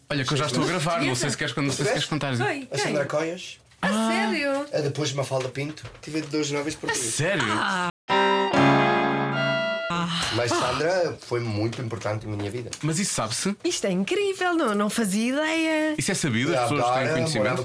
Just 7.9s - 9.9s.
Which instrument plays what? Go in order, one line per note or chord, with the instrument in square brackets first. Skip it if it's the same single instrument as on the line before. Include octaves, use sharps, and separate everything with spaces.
[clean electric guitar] G3 C4 [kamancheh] G4 A#5 [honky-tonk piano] B5
[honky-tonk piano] C#2 C#4 [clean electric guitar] G3 A3 [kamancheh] F4 G#4
[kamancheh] E5 F6